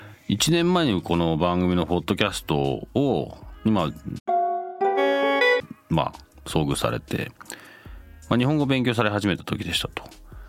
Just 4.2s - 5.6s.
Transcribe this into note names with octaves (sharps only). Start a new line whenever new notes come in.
F#4 F5
G4 B4
C#4
A4
B4